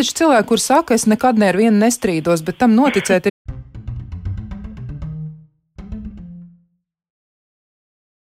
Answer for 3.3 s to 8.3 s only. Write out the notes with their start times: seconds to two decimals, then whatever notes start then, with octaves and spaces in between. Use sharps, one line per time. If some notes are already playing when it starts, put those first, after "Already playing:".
3.48 C3
3.75 A2
3.87 A#2
3.96 F2
4.00 G2
4.12 F2
4.25 G2
4.37 A2
4.51 G3
4.64 A3
4.77 C3
4.89 D3
5.02 D#3
5.78 G3
5.92 A3
6.05 G3
6.17 F3